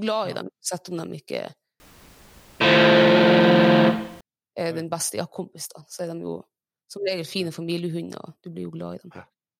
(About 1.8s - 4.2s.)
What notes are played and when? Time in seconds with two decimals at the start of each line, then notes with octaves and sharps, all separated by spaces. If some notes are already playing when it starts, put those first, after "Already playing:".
2.61 A2 F3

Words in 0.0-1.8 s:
jo glad i dem, sett om de ikke